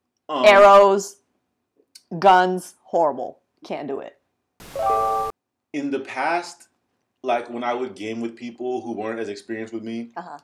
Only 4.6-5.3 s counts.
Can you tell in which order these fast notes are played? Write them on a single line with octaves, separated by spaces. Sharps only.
C#5 E5 G5 D6 A4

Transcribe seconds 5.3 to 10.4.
in the past, like when I would game with people who weren't as experienced with me Uh huh.